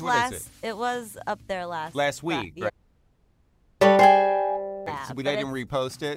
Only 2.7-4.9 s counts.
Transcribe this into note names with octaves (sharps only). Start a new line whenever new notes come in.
G3 A4 B4 C#5
G#4 C5 G5 G#5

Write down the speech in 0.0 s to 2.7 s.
Last. is it? was up there last Last week, Fri- right?